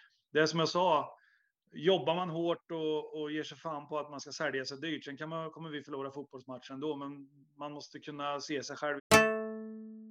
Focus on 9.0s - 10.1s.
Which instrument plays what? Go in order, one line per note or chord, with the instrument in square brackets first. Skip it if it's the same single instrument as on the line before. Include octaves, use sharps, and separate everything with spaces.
[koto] A3 A4